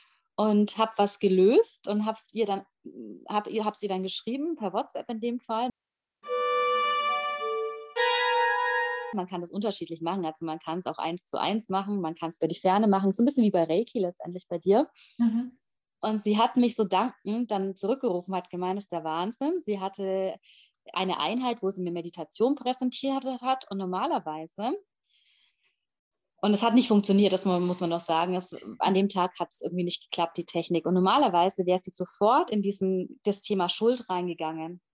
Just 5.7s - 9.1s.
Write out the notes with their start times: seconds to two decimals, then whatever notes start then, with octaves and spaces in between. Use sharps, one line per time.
6.28 B4 D5
7.08 F#5
7.41 A4
7.96 A#4 B4 G#5 A#5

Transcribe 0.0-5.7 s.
und habe was gelöst und habe ihr dann habe hab sie dann geschrieben per WhatsApp in dem Fall.